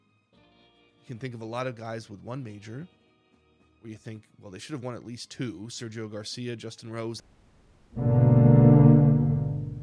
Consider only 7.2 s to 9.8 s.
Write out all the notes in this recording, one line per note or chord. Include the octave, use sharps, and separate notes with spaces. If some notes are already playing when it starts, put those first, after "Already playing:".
G#1 B2 D3 A#3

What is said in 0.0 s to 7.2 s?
You can think of a lot of guys with one major where you think, well, they should have won at least two Sergio Garcia, Justin Rose,